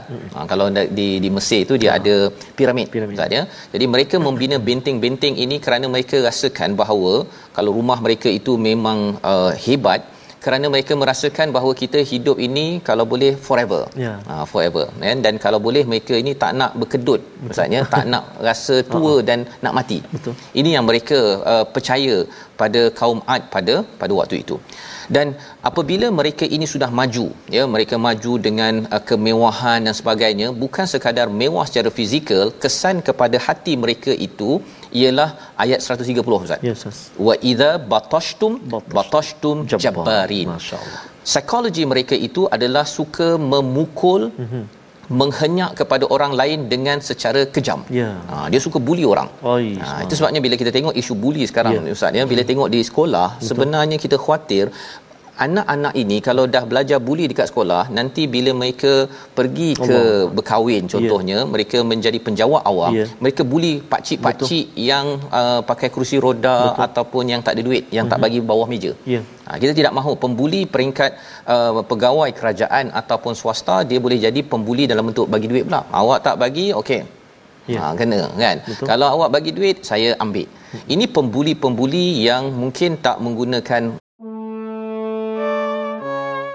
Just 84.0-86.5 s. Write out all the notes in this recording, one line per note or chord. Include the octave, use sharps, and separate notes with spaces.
A3
D5
C#3 C#5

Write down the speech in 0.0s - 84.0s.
Hmm. Ha, kalau di di Mesir itu dia ya. ada piramid, piramid. Ustaz ya. Jadi mereka membina benteng-benteng ini kerana mereka rasakan bahawa kalau rumah mereka itu memang uh, hebat kerana mereka merasakan bahawa kita hidup ini kalau boleh forever. Ya. Ha, forever. Kan? Dan kalau boleh mereka ini tak nak berkedut. Maksudnya tak nak rasa tua dan nak mati. Betul. Ini yang mereka uh, percaya pada kaum Ad pada pada waktu itu dan apabila mereka ini sudah maju ya mereka maju dengan uh, kemewahan dan sebagainya bukan sekadar mewah secara fizikal kesan kepada hati mereka itu ialah ayat 130 Ustaz. Ya Ustaz. Wa idza batashtum batashtum jabbarin. Masya-Allah. Psikologi mereka itu adalah suka memukul mm-hmm menghenyak kepada orang lain dengan secara kejam. Ya. Ha, dia suka buli orang. Oh, ha, itu sebabnya bila kita tengok isu buli sekarang ya. ustaz ya bila hmm. tengok di sekolah Betul. sebenarnya kita khawatir anak-anak ini kalau dah belajar buli dekat sekolah nanti bila mereka pergi ke Allah. berkahwin contohnya yeah. mereka menjadi penjawat awam yeah. mereka buli pakcik-pakcik yang uh, pakai kerusi roda Betul. ataupun yang tak ada duit yang uh-huh. tak mhm. bagi bawah meja yeah. ha, kita tidak mahu pembuli peringkat uh, pegawai kerajaan ataupun swasta dia boleh jadi pembuli dalam bentuk bagi duit pula awak tak bagi okey yeah. ha, kena kan Betul. kalau awak bagi duit saya ambil ini pembuli-pembuli yang mungkin tak menggunakan